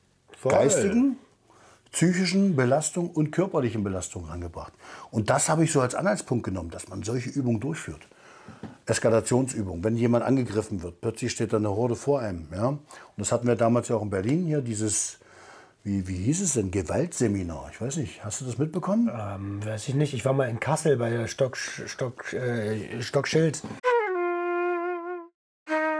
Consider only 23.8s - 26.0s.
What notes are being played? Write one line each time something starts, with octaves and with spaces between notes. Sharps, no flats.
B4
A#4
G#4
F#4
F4
D#4